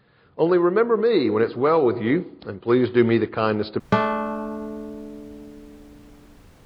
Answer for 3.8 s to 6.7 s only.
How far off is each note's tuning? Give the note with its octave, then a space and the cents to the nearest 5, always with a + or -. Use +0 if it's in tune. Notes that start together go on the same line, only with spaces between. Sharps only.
A3 -20 D4 -5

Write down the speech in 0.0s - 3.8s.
Only remember me when it's well with you, and please do me the kindness to